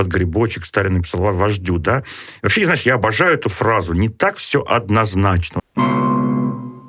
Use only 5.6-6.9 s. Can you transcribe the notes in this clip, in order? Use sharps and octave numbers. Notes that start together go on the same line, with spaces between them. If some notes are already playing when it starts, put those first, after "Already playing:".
C#2 B2 C6